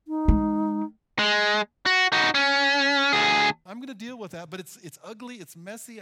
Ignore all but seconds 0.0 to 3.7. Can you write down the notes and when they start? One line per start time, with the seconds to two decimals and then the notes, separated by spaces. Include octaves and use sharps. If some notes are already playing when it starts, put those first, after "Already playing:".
0.08 D#4
0.28 G#3
1.19 G#3
1.86 F#4
2.12 D#4 F#4
2.35 C#4
3.13 D2 G#4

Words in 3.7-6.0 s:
I'm going to deal with that, but it's, it's ugly, it's messy.